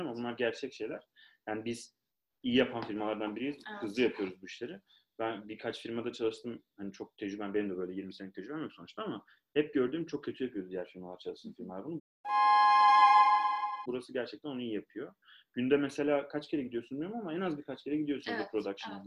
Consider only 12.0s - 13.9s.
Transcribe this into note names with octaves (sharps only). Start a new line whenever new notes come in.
G#5 C6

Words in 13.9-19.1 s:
Burası gerçekten onu iyi yapıyor. Günde mesela kaç kere gidiyorsun bilmiyorum ama en az birkaç kere gidiyorsunuz Evet, production'a.